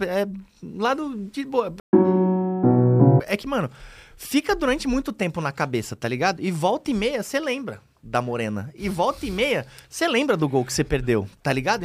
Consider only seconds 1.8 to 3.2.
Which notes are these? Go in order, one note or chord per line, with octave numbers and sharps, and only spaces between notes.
F#3
B2
C#3